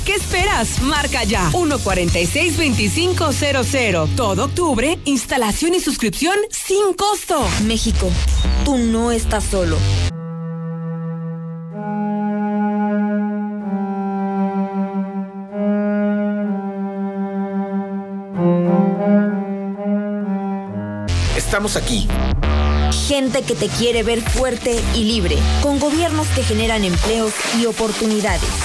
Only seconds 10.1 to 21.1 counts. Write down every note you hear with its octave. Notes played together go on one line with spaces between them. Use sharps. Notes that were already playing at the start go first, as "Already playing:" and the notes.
Already playing: E3
G#3
G3
G#3
G3
F3
G3
G#3
G3
G#3
G3
G#2